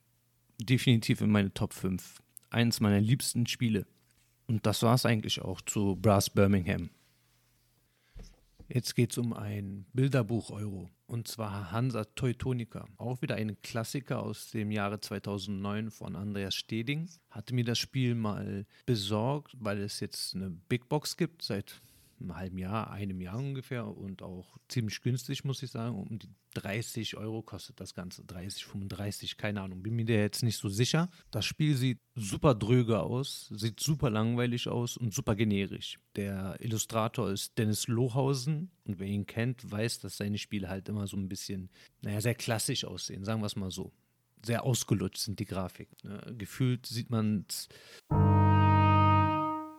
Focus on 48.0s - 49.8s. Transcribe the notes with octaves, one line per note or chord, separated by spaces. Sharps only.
G2 D3 D#4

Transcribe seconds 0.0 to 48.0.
definitiv in meine Top 5. Eines meiner liebsten Spiele. Und das war es eigentlich auch zu Brass Birmingham. Jetzt geht es um ein Bilderbuch-Euro. Und zwar Hansa Teutonica. Auch wieder ein Klassiker aus dem Jahre 2009 von Andreas Steding. Hatte mir das Spiel mal besorgt, weil es jetzt eine Big Box gibt seit einem halben Jahr, einem Jahr ungefähr und auch ziemlich günstig, muss ich sagen. Um die 30 Euro kostet das Ganze. 30, 35, keine Ahnung. Bin mir da jetzt nicht so sicher. Das Spiel sieht super dröge aus, sieht super langweilig aus und super generisch. Der Illustrator ist Dennis Lohausen und wer ihn kennt, weiß, dass seine Spiele halt immer so ein bisschen, naja, sehr klassisch aussehen, sagen wir es mal so. Sehr ausgelutscht sind die Grafiken. Ne? Gefühlt sieht man es